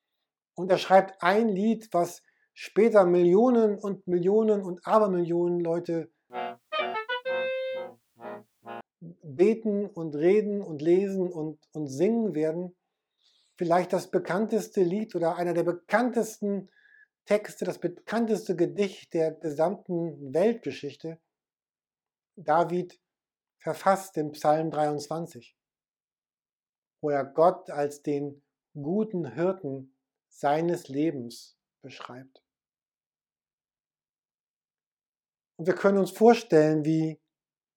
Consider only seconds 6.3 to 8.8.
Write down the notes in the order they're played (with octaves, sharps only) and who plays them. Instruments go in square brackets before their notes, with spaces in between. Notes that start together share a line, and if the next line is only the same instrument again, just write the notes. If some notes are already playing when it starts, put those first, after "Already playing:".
[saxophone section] B2 F#3 A#3
D#5
B2 F#3 A#3 D5
A4
B4
A#2 F#3 B3 C5
A#2 F#3 B3
A#2 F3 G#3 B3
A#2 F3 G#3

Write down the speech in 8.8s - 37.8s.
beten und reden und lesen und, und singen werden. Vielleicht das bekannteste Lied oder einer der bekanntesten Texte, das bekannteste Gedicht der gesamten Weltgeschichte. David verfasst den Psalm 23, wo er Gott als den guten Hirten seines Lebens beschreibt. Und wir können uns vorstellen, wie